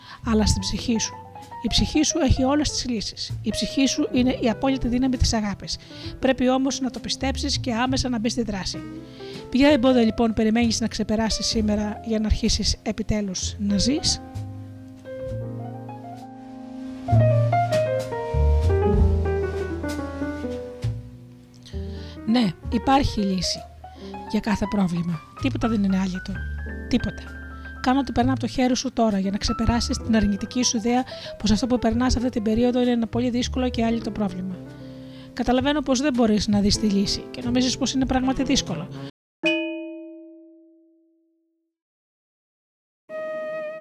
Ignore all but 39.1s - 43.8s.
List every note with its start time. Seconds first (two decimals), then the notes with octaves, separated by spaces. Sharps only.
39.43 E4 D#5 D#7 F#7
43.11 D#5